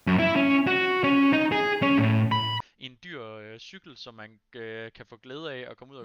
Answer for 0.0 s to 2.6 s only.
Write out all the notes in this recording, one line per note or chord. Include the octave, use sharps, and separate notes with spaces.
F#2
E4
C#4
F#4
C#4
D#4
G#4
C#4
A2
B5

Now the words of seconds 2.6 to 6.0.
en dyr øh, cykel, som man øh, kan få glæde af at komme ud og